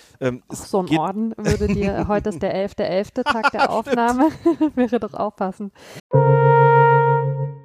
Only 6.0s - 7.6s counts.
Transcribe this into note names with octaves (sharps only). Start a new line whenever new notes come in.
C#3 A4 A#4 C5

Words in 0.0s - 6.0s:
ähm, Ach, so ein Orden würde dir, heute ist der 11.11. .11. Tag der Aufnahme, wäre doch auch passend.